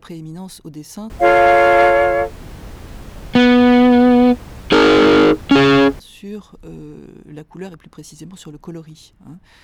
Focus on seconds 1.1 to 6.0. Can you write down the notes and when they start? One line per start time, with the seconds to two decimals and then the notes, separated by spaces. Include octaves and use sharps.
1.20 F4 A4 C#5 F5
3.35 B3
4.72 D#4 G#4 A#4
5.51 C#4 G#4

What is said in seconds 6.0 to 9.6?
sur la couleur et plus précisément sur le coloris. Hein.